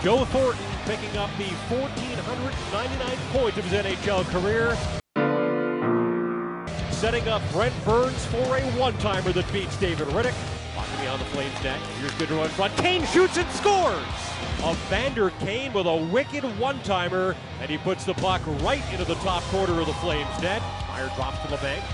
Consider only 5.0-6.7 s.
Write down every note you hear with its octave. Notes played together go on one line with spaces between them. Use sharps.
D3 F3 B3 F4
A#1 A#2 F3